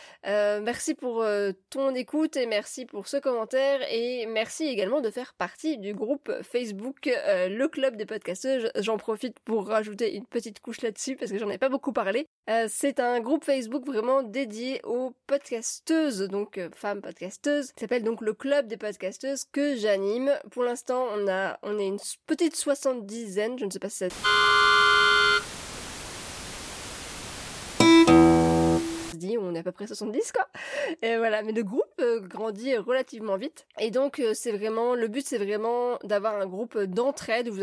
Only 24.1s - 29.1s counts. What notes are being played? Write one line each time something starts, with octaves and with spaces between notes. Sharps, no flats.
G#4 C6 D6 F6 F#6
E4
E2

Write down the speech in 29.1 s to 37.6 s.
se dit, on est à peu près 70 quoi. Et voilà, mais le groupe euh, grandit relativement vite. Et donc euh, c'est vraiment, le but c'est vraiment d'avoir un groupe d'entraide où vous